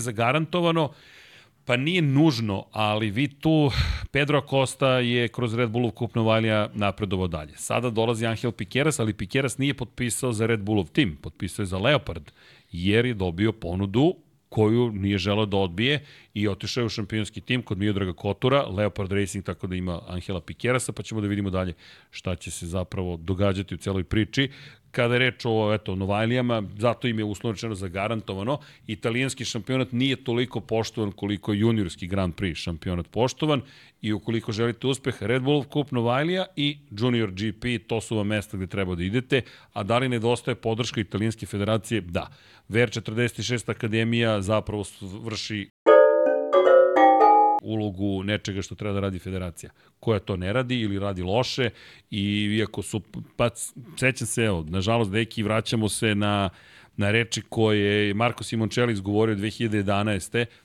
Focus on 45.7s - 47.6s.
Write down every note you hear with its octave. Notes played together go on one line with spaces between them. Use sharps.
E4 G4 A4 C5 D5
C#4
F#4 C#5 D6
A#4 C5 E5
D#4 F4 E5 G5 D6
A4 E5 G#5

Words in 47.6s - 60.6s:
ulogu nečega što treba da radi federacija, koja to ne radi ili radi loše i iako su, pa sećam se, evo, nažalost, deki, vraćamo se na, na reči koje je Marko Simoncelli izgovorio 2011